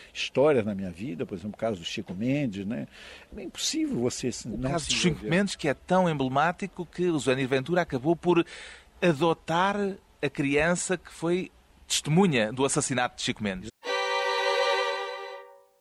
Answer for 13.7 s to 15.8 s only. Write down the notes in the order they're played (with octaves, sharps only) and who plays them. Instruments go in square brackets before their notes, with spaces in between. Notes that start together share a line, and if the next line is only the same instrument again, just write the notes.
[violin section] G4 B4 C#5 A#5 B6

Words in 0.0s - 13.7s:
histórias na minha vida, por exemplo, o caso do Chico Mendes, né? É impossível você o não caso do Chico Mendes, que é tão emblemático que o Zé Ventura acabou por adotar a criança que foi testemunha do assassinato de Chico Mendes.